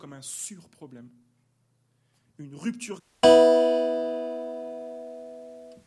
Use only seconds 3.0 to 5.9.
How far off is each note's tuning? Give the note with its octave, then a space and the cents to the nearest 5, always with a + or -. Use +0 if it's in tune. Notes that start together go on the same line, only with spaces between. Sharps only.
B3 +0 E4 -20